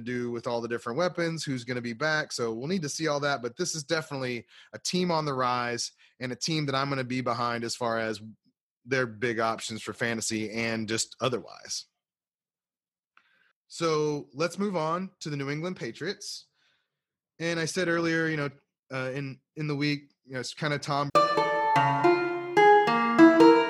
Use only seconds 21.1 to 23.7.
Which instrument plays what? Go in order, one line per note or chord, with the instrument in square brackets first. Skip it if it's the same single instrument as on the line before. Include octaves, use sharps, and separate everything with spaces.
[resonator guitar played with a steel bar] D5
A4
C#3
F4
G#4
A#3
E4
A#4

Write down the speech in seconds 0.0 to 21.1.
do with all the different weapons, who's going to be back. So we'll need to see all that. But this is definitely a team on the rise and a team that I'm going to be behind as far as their big options for fantasy and just otherwise. So let's move on to the New England Patriots. And I said earlier, you know, uh, in in the week, you know, it's kind of Tom